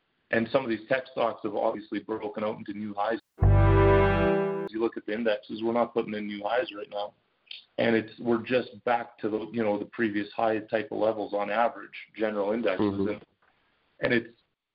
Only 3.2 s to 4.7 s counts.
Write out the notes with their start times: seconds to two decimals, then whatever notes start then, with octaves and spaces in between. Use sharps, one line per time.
3.43 G1 E3 G3